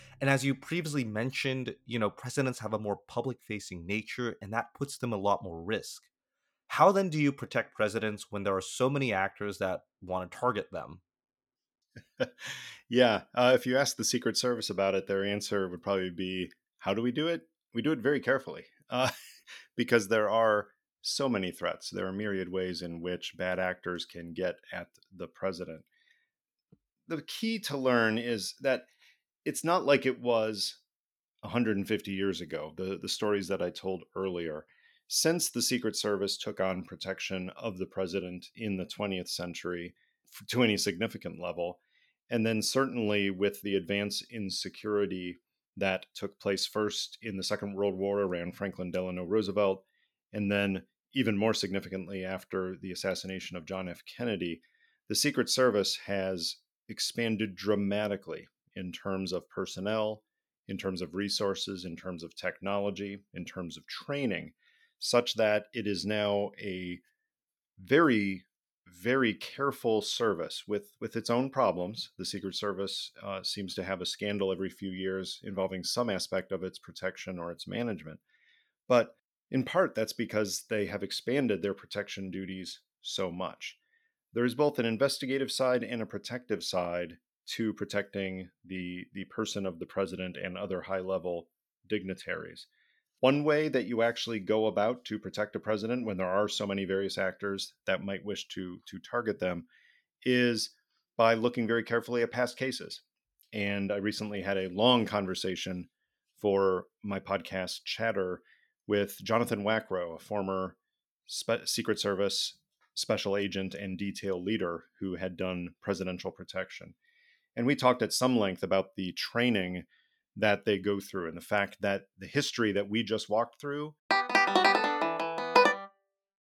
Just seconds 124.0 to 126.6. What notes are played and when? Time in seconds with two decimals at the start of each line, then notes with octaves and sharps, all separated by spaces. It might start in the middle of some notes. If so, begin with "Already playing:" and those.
124.11 B3 G4
124.29 B3
124.35 G4
124.47 G3
124.55 F#4
124.64 B3 G4
124.75 A4
124.84 D4
125.01 E3
125.20 E3
125.38 B3
125.55 G3 B4
125.65 D5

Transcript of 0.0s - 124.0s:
And as you previously mentioned, you know, presidents have a more public facing nature, and that puts them a lot more risk. How then do you protect presidents when there are so many actors that want to target them? yeah, uh, if you ask the Secret Service about it, their answer would probably be, How do we do it? We do it very carefully uh, because there are so many threats. There are myriad ways in which bad actors can get at the president. The key to learn is that it's not like it was 150 years ago, the, the stories that I told earlier. Since the Secret Service took on protection of the president in the 20th century to any significant level, and then certainly with the advance in security that took place first in the Second World War around Franklin Delano Roosevelt, and then even more significantly after the assassination of John F. Kennedy, the Secret Service has expanded dramatically in terms of personnel, in terms of resources, in terms of technology, in terms of training, such that it is now a very very careful service with with its own problems. The Secret Service uh, seems to have a scandal every few years involving some aspect of its protection or its management, but in part, that's because they have expanded their protection duties so much. There is both an investigative side and a protective side to protecting the, the person of the president and other high level dignitaries. One way that you actually go about to protect a president when there are so many various actors that might wish to, to target them is by looking very carefully at past cases. And I recently had a long conversation for my podcast, Chatter, with Jonathan Wackrow, a former Spe- Secret Service special agent and detail leader who had done presidential protection. And we talked at some length about the training that they go through and the fact that the history that we just walked through,